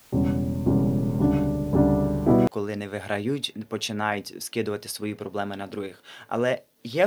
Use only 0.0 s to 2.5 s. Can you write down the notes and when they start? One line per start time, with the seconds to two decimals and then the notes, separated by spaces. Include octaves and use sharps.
0.12 E1 E2 C#3 G3 C#4
0.66 E1 E2 C#3 G3 C#4
1.20 D2 C#3 G3 D4
1.73 D2 C#3 G3 D4
2.26 B2 G3 B3 E4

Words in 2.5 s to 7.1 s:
коли не виграють, починають скидувати свої проблеми на других. Але є